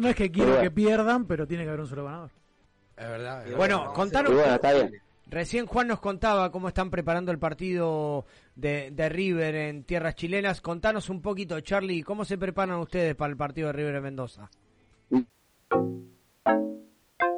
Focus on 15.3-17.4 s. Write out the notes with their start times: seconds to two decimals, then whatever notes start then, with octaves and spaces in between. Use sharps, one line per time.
15.71 A2 F3 C4 F#4 A#4
16.46 A3 C4 D#4 A4 C#5
17.20 F4 C5 F5